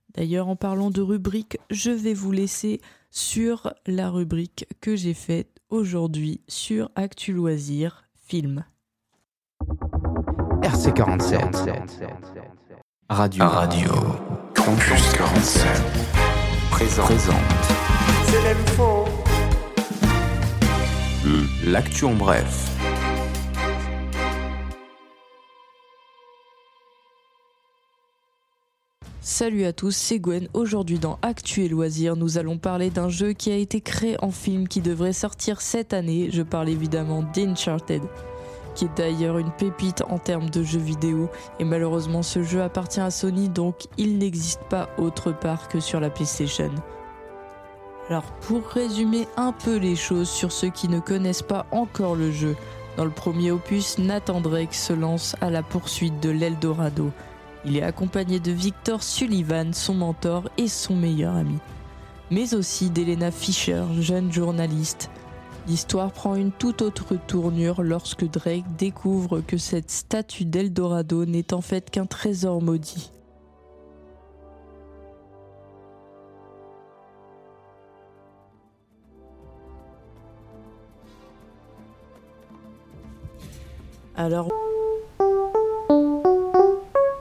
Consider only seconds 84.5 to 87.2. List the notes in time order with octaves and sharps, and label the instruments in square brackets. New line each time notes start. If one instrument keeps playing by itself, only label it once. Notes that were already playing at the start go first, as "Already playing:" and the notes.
Already playing: [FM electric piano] A4
G4
A4
D4
F#4
F#4
G4
C#5